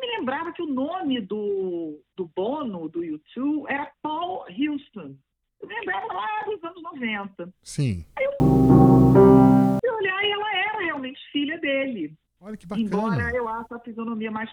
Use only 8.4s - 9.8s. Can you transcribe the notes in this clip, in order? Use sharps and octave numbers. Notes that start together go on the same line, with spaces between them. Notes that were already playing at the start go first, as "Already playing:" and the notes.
Already playing: C2 C3 D#3 F#3
C2 C3 D#3 F#3
C3 G3